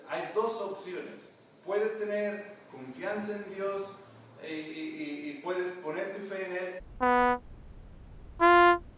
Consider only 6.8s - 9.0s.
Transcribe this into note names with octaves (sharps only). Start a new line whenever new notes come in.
B3
F4